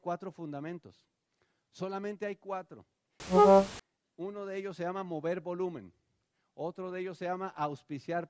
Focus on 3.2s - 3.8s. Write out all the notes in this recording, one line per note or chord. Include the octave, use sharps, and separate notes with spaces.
F#3
G#4
G3